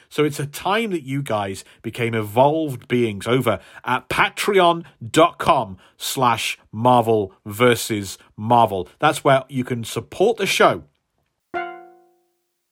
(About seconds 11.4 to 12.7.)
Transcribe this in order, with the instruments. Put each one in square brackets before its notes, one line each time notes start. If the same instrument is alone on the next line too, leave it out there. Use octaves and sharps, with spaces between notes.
[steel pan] F4 F5 F#5